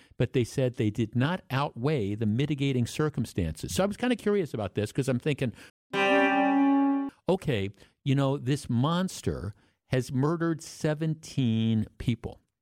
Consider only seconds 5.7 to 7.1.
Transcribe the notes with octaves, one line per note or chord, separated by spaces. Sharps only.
G3 C4
C#4
C#4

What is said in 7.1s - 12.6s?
okay, you know, this monster has murdered 17 people.